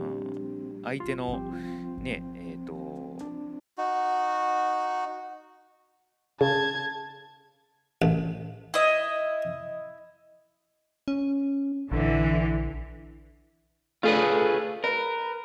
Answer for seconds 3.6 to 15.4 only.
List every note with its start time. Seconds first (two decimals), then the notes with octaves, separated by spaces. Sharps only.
3.78 D#4 F#4
6.41 C#3 A5 G#6
8.02 A1
8.74 E4 D#5
11.08 C#4
11.92 A#1 D3 E3
14.03 A3 D4 F4 G#4 B4
14.84 A#4 B4